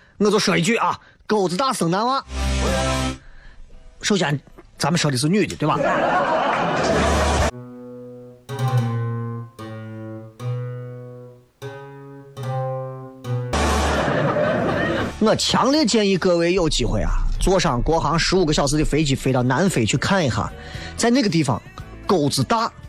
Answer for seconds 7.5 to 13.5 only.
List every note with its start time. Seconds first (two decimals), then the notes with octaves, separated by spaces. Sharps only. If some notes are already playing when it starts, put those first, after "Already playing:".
Already playing: B2
8.49 C#3
8.59 C3
8.68 B2
8.77 A#2
9.59 A2
10.40 B2
11.62 C#3
12.37 C#3
12.43 C3
13.24 B2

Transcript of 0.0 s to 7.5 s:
我就说一句啊，钩子大生男娃。首先，咱们说的是女的，对吧？